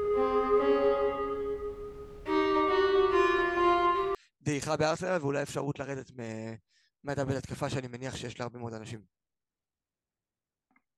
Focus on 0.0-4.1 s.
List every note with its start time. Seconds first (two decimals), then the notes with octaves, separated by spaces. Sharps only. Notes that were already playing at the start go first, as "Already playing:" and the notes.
Already playing: G#4
0.15 C4
0.58 C#4
2.26 D#4 G4
2.69 F#4
3.11 F4
3.54 F4
3.95 G4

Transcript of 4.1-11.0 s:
דעיכה בארסנל, ואולי אפשרות לרדת מהדאבל התקפה שאני מניח שיש להרבה מאוד אנשים.